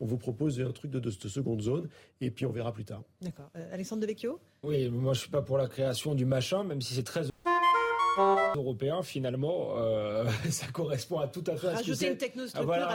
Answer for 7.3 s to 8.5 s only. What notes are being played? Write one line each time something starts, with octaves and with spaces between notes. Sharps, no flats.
F4
C6
A#4
C#6
G3
E5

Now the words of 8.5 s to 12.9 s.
européen, finalement, euh, ça correspond à tout à fait à ce que une technostructure à,